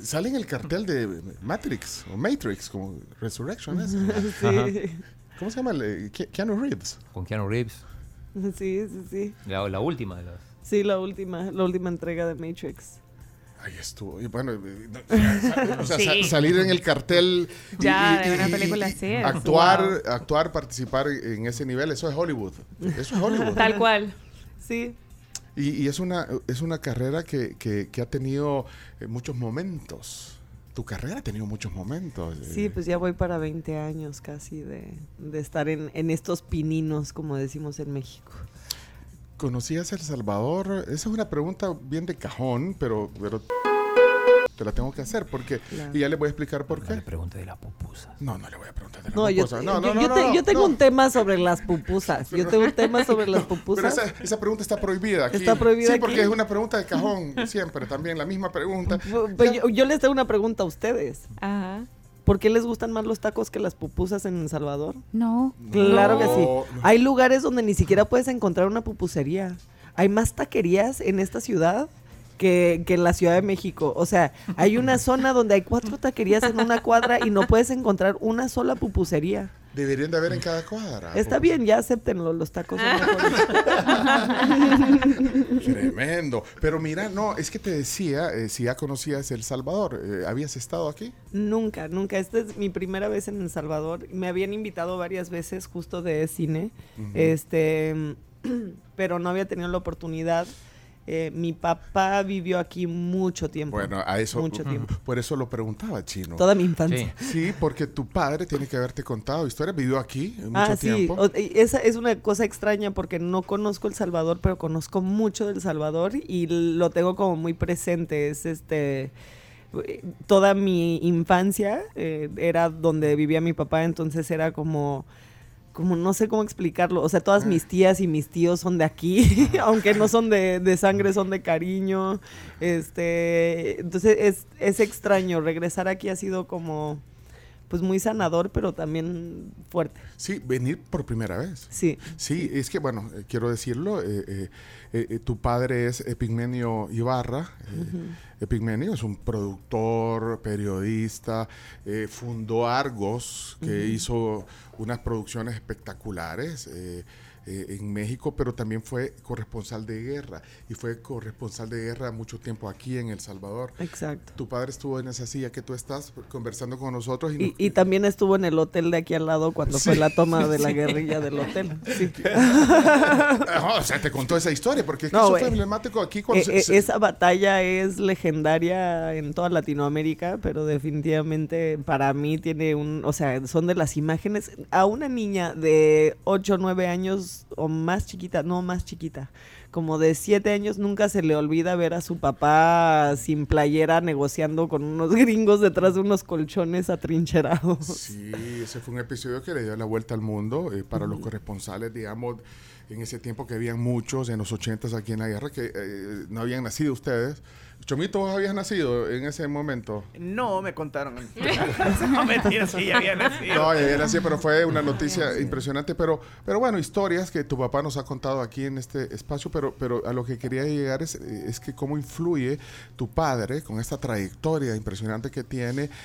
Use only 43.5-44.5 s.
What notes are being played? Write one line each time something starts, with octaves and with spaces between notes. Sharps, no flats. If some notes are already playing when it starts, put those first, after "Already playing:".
Already playing: B4
G#4
B4
B4